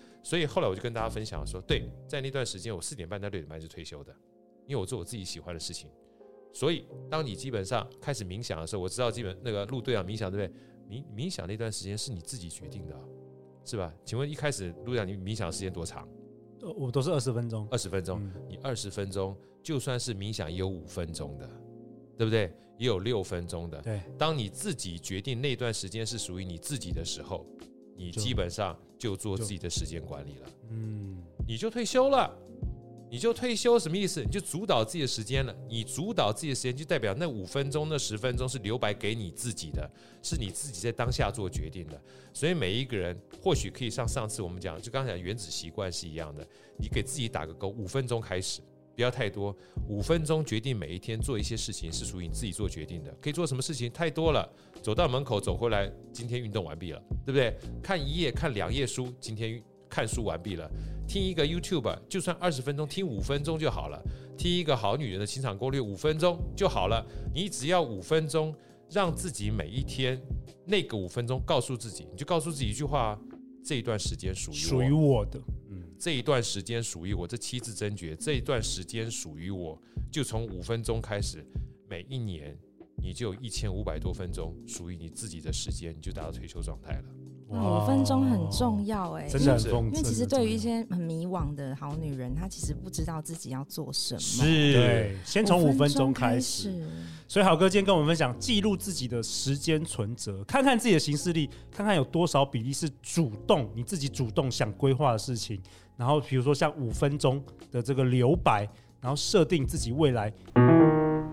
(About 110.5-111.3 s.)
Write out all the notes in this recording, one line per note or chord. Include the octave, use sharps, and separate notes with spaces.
B2
E3
D#3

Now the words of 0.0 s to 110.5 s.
所以后来我就跟大家分享说，对，在那段时间我四点半到六点半是退休的，因为我做我自己喜欢的事情。所以当你基本上开始冥想的时候，我知道基本那个陆队长冥想对不对？冥冥想那段时间是你自己决定的，是吧？请问一开始陆队长你冥想的时间多长？我都是二十分钟，二十分钟。你二十分钟就算是冥想也有五分钟的，对不对？也有六分钟的。对，当你自己决定那段时间是属于你自己的时候，你基本上就做自己的时间管理了。嗯，你就退休了，你就退休什么意思？你就主导自己的时间了。你主导自己的时间，就代表那五分钟、那十分钟是留白给你自己的，是你自己在当下做决定的。所以每一个人或许可以像上次我们讲，就刚才讲原子习惯是一样的，你给自己打个勾，五分钟开始。不要太多，五分钟决定每一天做一些事情是属于你自己做决定的。可以做什么事情？太多了，走到门口走回来，今天运动完毕了，对不对？看一页、看两页书，今天看书完毕了。听一个 YouTube，就算二十分钟，听五分钟就好了。听一个好女人的情场攻略，五分钟就好了。你只要五分钟，让自己每一天那个五分钟告诉自己，你就告诉自己一句话：这一段时间属于属于我的。这一段时间属于我，这七字真诀。这一段时间属于我，就从五分钟开始，每一年你就有一千五百多分钟属于你自己的时间，你就达到退休状态了。五分钟很重要哎，真的很重要。因为其实对于一些很迷惘的好女人，她其实不知道自己要做什么。是，对，先从五分钟开始。所以好哥今天跟我们分享，记录自己的时间存折，看看自己的行事历，看看有多少比例是主动，你自己主动想规划的事情。然后比如说像五分钟的这个留白。然后设定自己未来